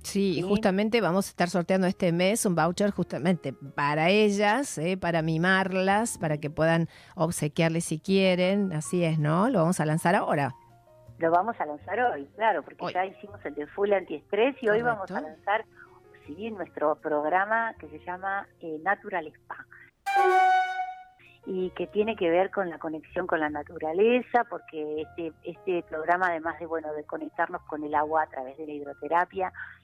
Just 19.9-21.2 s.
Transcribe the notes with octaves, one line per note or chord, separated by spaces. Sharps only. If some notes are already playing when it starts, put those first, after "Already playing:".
G5
F#4
F#5